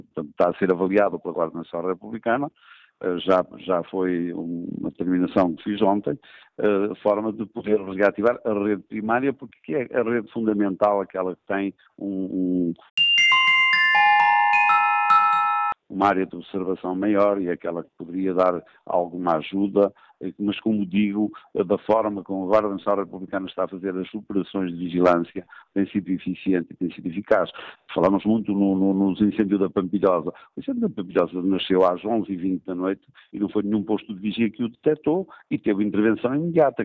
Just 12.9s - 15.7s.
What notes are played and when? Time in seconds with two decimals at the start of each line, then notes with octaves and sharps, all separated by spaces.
12.97 F7
13.18 C7
13.32 C6
13.47 C7
13.73 A6
13.95 G#5
14.20 A#5
14.53 D#7
14.69 E6
15.10 E6
15.33 E6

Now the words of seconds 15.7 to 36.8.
uma área de observação maior e aquela que poderia dar alguma ajuda, mas como digo, da forma como a Guarda Nacional Republicana está a fazer as operações de vigilância tem sido eficiente tem sido eficaz. Falamos muito no, no, nos incêndios da Pampilhosa. O incêndio da Pampilhosa nasceu às 11h20 da noite e não foi nenhum posto de vigia que o detectou e teve intervenção imediata.